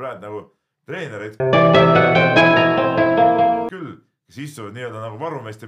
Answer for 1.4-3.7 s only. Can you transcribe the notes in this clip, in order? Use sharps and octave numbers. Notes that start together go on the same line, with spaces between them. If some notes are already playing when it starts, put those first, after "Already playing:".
Already playing: C3
E3 D5
C3 E5
B2 F#5
C4 G5
E4 G#5
B2 A#5
C4
E4
A#3
A#3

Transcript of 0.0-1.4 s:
praegu nagu treenereid